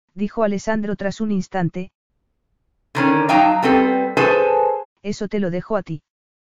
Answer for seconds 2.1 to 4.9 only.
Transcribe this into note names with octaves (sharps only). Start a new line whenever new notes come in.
D3 D#3 C#4
F#3 D#4 F5 G5 A5 A#5
G3 B3 C4 A4
G#4 A4 B4 C5 G#5 A5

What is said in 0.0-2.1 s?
dijo Alessandro tras un instante,